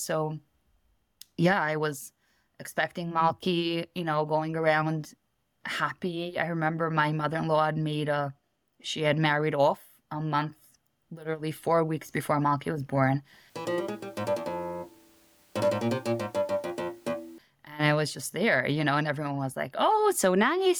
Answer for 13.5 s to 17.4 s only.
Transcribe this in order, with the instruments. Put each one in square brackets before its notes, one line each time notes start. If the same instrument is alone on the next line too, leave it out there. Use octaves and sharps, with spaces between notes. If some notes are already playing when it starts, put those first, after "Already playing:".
[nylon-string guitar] E3
F3
G3
G#3
G3
G#2
G2
E2
F2
G#2
G2
G#2
A#2
C3
A#2
G#2
G2
G2
F2
F2
E2